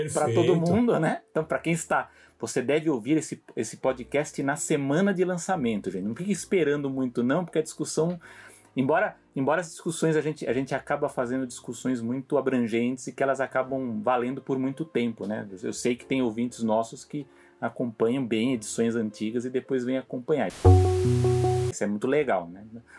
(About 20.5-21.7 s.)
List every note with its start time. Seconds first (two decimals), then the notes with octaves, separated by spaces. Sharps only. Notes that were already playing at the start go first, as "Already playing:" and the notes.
20.65 F#2 F#4
20.85 F#4
21.05 B2
21.24 F#4
21.44 F#4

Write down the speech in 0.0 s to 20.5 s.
para todo mundo, né? Então, para quem está, você deve ouvir esse, esse podcast na semana de lançamento, gente. Não fique esperando muito não, porque a discussão, embora embora as discussões a gente a gente acaba fazendo discussões muito abrangentes e que elas acabam valendo por muito tempo, né? Eu sei que tem ouvintes nossos que acompanham bem edições antigas e depois vêm acompanhar.